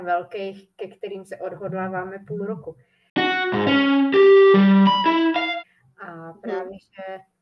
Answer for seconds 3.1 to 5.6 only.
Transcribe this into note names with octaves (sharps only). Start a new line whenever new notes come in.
F#4
G#2
C#4
G4
G3
B5
E4
F5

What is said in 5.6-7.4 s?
A právě, hmm. že